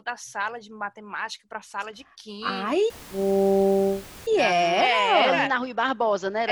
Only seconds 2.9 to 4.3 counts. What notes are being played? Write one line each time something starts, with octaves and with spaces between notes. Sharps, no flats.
G3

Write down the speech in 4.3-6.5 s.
é? Era Era. na Rui Barbosa, né? Era,